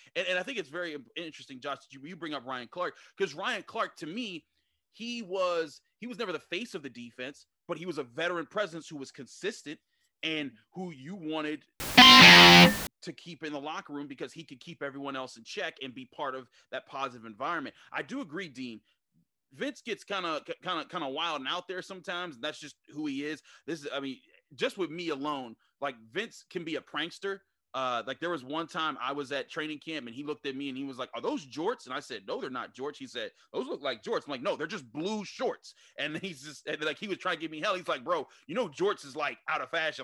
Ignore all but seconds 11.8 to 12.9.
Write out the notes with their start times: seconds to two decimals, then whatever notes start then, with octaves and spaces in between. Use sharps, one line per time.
11.99 B3 C6
12.22 F2